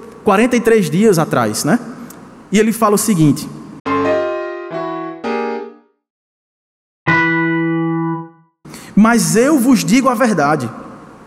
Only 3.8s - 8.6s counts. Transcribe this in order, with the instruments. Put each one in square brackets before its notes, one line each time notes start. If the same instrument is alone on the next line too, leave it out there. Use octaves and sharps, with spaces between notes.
[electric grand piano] G1 C#4 A4 C6
F4 G4 D#5
E3 E4 F#4
A#3 D4 G4 G#4
[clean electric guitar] E3 B4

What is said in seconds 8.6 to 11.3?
Mas eu vos digo a verdade,